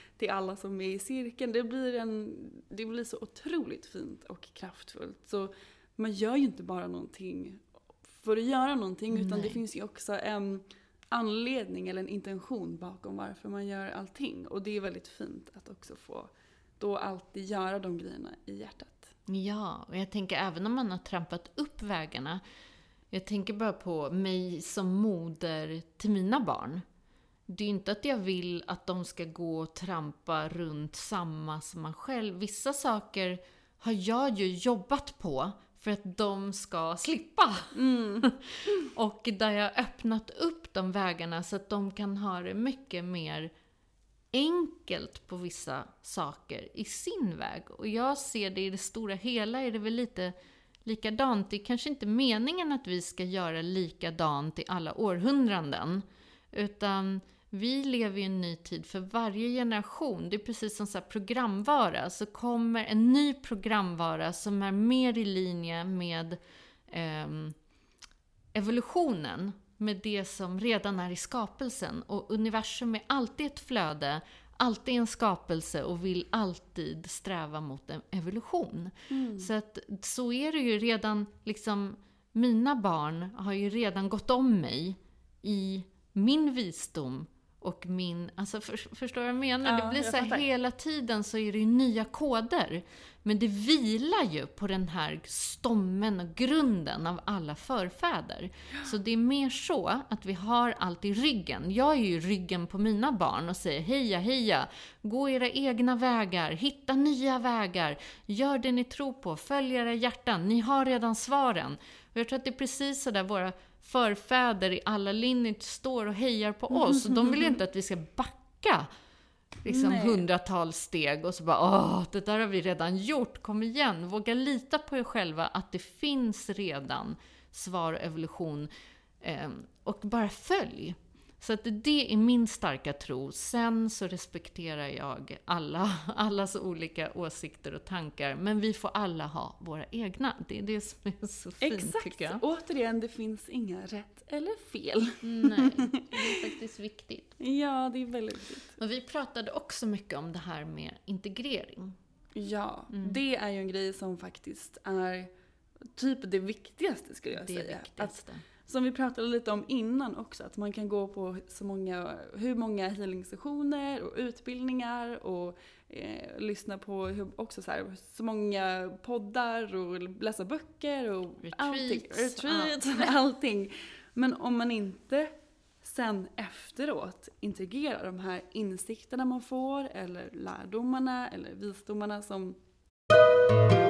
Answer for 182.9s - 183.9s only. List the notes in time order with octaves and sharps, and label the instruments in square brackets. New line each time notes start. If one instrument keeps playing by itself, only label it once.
[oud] B4 D#5
A2
F3 F4 G4